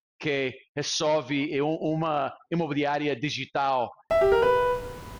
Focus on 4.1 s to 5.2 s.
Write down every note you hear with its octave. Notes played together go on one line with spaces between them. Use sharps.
E5
G4
A#4
B4